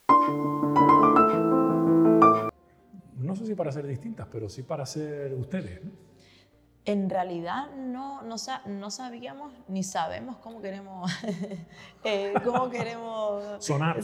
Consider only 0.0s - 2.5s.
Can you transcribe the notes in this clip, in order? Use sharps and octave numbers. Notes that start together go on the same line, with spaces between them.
D4 C6
D3
D3
D3
D3 B5
C6
A3 D6
A3 E6
E3
C4
E3
E3
A3
A2 D6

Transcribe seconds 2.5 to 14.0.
no sé si para ser distintas, pero sí para ser ustedes, ¿no? en realidad no, no, no, sabíamos ni sabemos cómo queremos, eh, cómo queremos sonar.